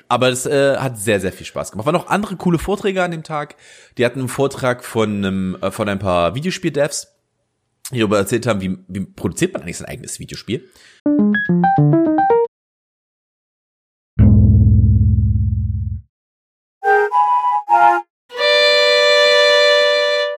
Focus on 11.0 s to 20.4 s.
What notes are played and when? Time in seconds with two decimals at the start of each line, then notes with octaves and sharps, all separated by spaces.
11.06 D4
11.19 G#3
11.35 G#6
11.49 F3
11.64 G5
11.78 D3
11.93 E4
12.06 D#4
12.18 G5
12.30 A#4
14.19 C#2 F#2 A2 G#3
16.84 G#4 A#4 G5 G6
17.11 G#5 B5
17.69 F4 G#5 A#5
18.36 B4 D5